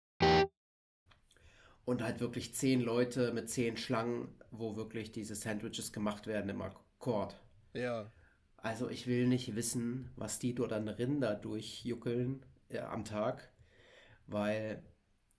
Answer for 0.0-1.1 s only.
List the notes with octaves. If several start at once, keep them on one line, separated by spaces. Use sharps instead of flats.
E2 G4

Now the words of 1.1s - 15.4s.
Und halt wirklich zehn Leute mit zehn Schlangen, wo wirklich diese Sandwiches gemacht werden im Akkord. Ja. Also ich will nicht wissen, was die dort an Rinder durchjuckeln äh, am Tag, weil